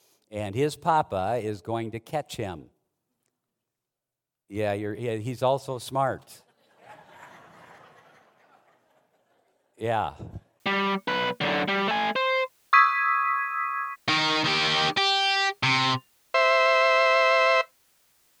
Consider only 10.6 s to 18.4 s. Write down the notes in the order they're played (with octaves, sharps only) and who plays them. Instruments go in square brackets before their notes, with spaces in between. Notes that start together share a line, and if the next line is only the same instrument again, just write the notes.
[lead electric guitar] G3
B1 B4
F#2 D3
G3
A3 G#5
C5
[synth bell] C#6 D#6 E6 G#6 B6 D#7
[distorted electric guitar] D#3 A#4
D#3 G4
G4
C3
[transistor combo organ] C5 E5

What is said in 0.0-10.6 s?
and his papa is going to catch him. Yeah, he's also smart. Yeah.